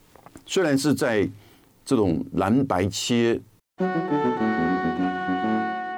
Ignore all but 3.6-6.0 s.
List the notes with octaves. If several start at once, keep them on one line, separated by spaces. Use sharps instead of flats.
F#3 F#4
E3
D3 A4
B2
A2 F#4
E2
F#2
E2
F#2 F#4
F#2
A2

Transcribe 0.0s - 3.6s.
虽然是在这种蓝白切